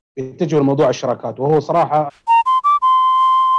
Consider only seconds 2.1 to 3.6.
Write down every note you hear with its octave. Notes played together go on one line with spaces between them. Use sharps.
A#5
C6
D6
C6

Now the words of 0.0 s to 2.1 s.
بيتجهوا لموضوع الشراكات وهو صراحة